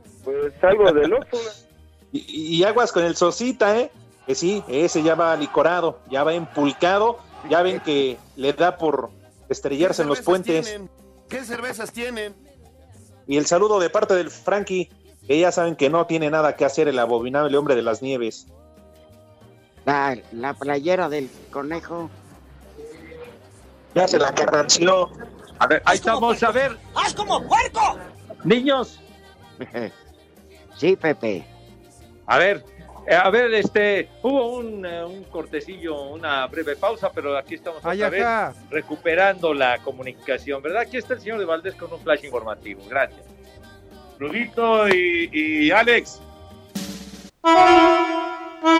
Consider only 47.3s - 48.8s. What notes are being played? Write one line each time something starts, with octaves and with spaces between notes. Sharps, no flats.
E4
F#4
F4
E4
E4